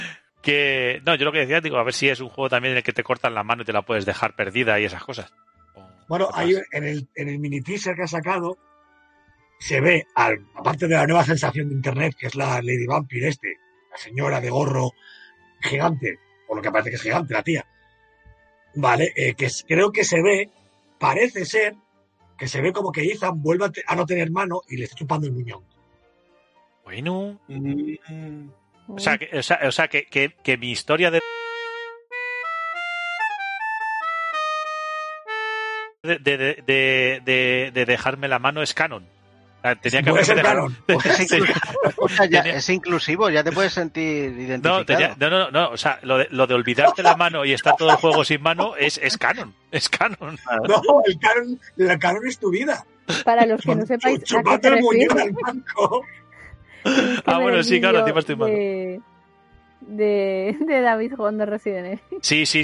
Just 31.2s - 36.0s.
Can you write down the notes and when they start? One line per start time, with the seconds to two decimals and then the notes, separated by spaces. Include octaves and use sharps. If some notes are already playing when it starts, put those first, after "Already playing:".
Already playing: A#4
32.12 B4
32.43 E5
32.74 F5
33.19 A5
33.29 G#5
33.38 G5
33.60 A5
33.80 A5
34.01 E5
34.33 D#5
34.65 D#5
35.28 A4